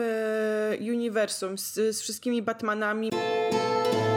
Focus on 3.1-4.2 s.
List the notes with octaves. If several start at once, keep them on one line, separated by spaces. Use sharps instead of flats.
B2 F4 A4
B2 F4 A4
B4
A2 F4 A4